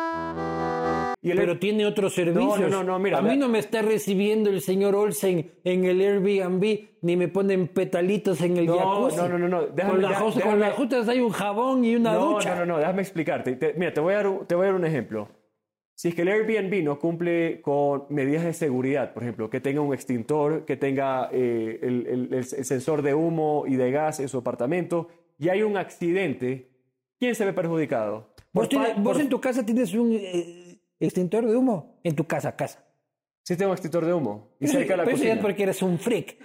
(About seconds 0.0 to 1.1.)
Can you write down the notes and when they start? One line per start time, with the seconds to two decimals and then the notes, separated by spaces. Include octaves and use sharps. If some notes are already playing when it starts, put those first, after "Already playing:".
Already playing: E4
0.12 E2
0.35 E3 G4
0.59 B3
0.83 E2 G4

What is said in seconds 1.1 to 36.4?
Y el, Pero tiene otros servicios. no, no, no, mira, a mí no me está recibiendo el señor Olsen en el Airbnb, ni me ponen petalitos en el No, jacuzzi. no, no, no, no. Déjame- con, la jos- con déjame- las justas hay un jabón y una no, ducha. no, no, no, déjame explicarte. Te- mira, te voy, a dar te voy a dar un ejemplo. Si es que el Airbnb no cumple con medidas de seguridad, por ejemplo, que tenga un extintor, que tenga eh, el, el- el sensor de humo y de gas en su apartamento, y hay un accidente, ¿quién se ve perjudicado? ¿Vos, por- en tu casa tienes un eh, extintor de humo? En tu casa, casa. Un extintor de humo, y cerca de la ya cocina. es porque eres un freak.